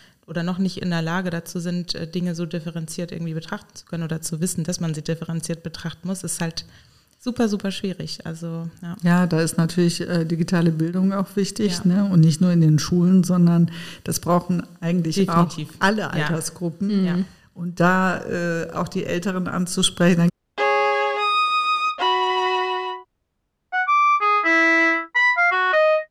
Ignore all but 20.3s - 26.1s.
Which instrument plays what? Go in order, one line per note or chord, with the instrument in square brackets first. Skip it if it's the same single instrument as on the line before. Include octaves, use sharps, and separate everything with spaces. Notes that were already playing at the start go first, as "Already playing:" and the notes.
[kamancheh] G#4 C#5
D#6
F#4 B5
[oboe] F#5
D6
G#4
E4
B5
F5
F#4
D#5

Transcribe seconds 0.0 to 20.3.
oder noch nicht in der Lage dazu sind, äh, Dinge so differenziert irgendwie betrachten zu können oder zu wissen, dass man sie differenziert betrachten muss, ist halt super, super schwierig. Also ja, ja da ist natürlich äh, digitale Bildung auch wichtig, ja. ne? Und nicht nur in den Schulen, sondern das brauchen eigentlich Definitiv. auch alle Altersgruppen. Ja. Mhm. Und da äh, auch die Älteren anzusprechen, da ja.